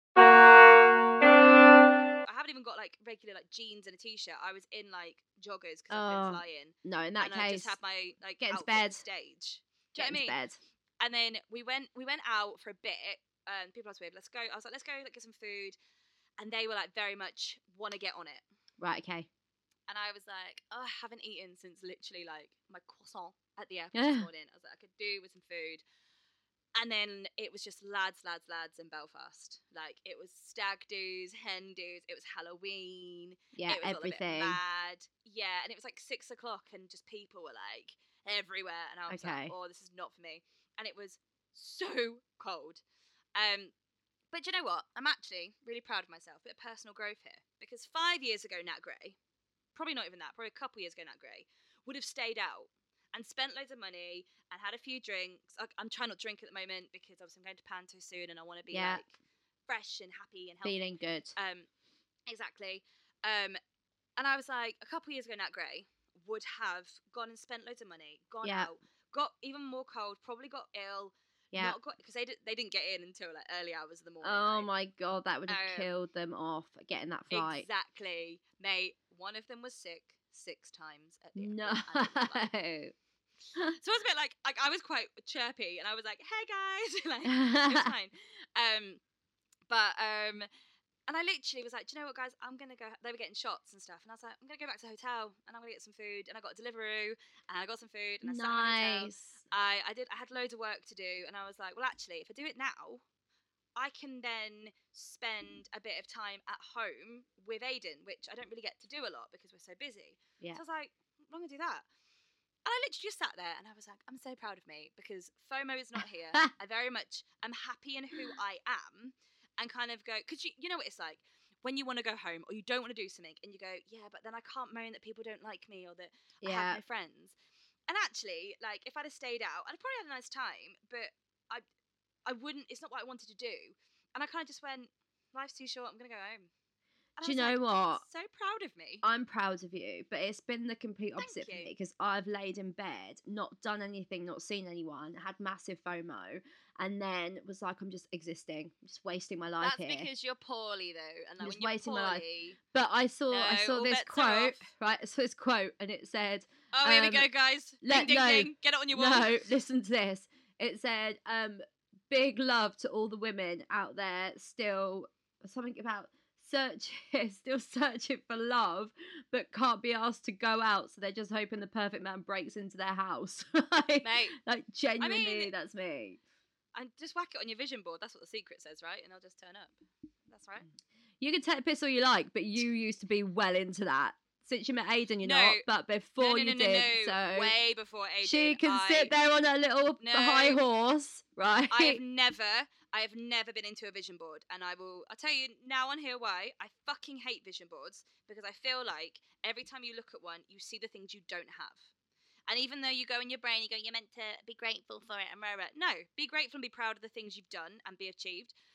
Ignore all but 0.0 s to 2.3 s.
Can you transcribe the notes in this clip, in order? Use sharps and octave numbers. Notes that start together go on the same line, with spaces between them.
A#3 F#4
C4 D4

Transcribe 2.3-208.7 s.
I haven't even got like regular like jeans and a t-shirt. I was in like joggers because I've Oh, been flying. No, in that and I case, just had my like get into bed. stage. Do get you know into what I mean? bed. And then we went we went out for a bit. Um, people asked me, let's go. I was like, let's go like, get some food. And they were like very much want to get on it. Right. Okay. And I was like, oh, I haven't eaten since literally like my croissant at the airport this morning. I was like, I could do with some food. And then it was just lads, lads, lads in Belfast. Like it was stag do's, hen do's. It was Halloween. Yeah. it was all a bit Everything. mad. Yeah, and it was like six o'clock, and just people were like everywhere, and I was Okay. like, "Oh, this is not for me." And it was so cold. Um, but you know what? I'm actually really proud of myself. A bit of personal growth here because five years ago, Nat Gray, probably not even that, probably a couple years ago, Nat Gray would have stayed out and spent loads of money and had a few drinks. I- I'm trying not to drink at the moment because obviously I'm going to Panto soon, and I want to be Yeah. like fresh and happy and healthy. Feeling good. Um, exactly. Um, and I was like, a couple years ago, Nat Gray would have gone and spent loads of money, gone Yeah. out, got even more cold, probably got ill, Yeah. because they did, they didn't get in until like early hours of the morning. Oh right? my god, that would have Um, killed them off getting that flight. Exactly, mate. One of them was sick six times at the No. airport, so it was a bit like like I was quite chirpy, and I was like, "Hey guys," like it was fine. Um, but um, and I literally was like, "Do you know what, guys? I'm gonna go." They were getting shots and stuff, and I was like, "I'm gonna go back to the hotel, and I'm gonna get some food." And I got a Deliveroo, and I got some food, and I sat in the hotel. nice. I I did. I had loads of work to do, and I was like, "Well, actually, if I do it now." I can then spend a bit of time at home with Aiden, which I don't really get to do a lot because we're so busy. Yeah. So I was like, I'm gonna do that. And I literally just sat there and I was like, I'm so proud of me because FOMO is not here. I very much am happy in who I am and kind of go, because you, you know what it's like when you want to go home or you don't want to do something and you go, yeah, but then I can't moan that people don't like me or that I have Yeah. no friends. And actually, like if I'd have stayed out, I'd probably had a nice time, but I, I wouldn't. It's not what I wanted to do. And I kind of just went, life's too short. I'm gonna go home. And Do you was like, know what? So proud of me. I'm proud of you, but it's been the complete opposite for me because I've laid in bed, not done anything, not seen anyone, had massive FOMO, and then was like, I'm just existing, just wasting my life That's here. because you're poorly though, and like, Just when you're wasting my life. poorly. But I saw, I saw this quote, right? I saw this quote, and it said, Oh, here we Um, go, guys. let- ding, ding, no. ding. Get it on your wall. No, listen to this. It said, um, big love to all the women out there still something about search it, still searching for love but can't be asked to go out so they're just hoping the perfect man breaks into their house like, Mate, like genuinely mean- that's me and just whack it on your vision board. That's what the secret says, right? And I'll just turn up. That's right. you can take the piss all you like but you used to be well into that since you met Aiden you're No. not but before no, no, you did so Way before Aiden. she can I, sit there on her little high horse right I have never, I have never been into a vision board, and I will. I'll tell you now on here why. I fucking hate vision boards because I feel like every time you look at one, you see the things you don't have. And even though you go in your brain, you go, you're meant to be grateful for it and rah, rah. No, be grateful and be proud of the things you've done and be achieved.